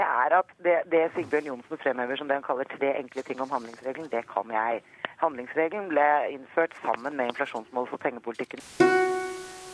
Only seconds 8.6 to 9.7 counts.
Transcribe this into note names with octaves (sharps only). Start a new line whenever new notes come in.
F#4